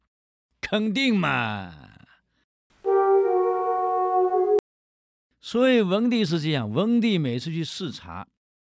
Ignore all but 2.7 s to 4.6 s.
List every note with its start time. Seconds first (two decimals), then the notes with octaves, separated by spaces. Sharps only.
2.85 G4 A#4
3.23 F#4
4.32 G#4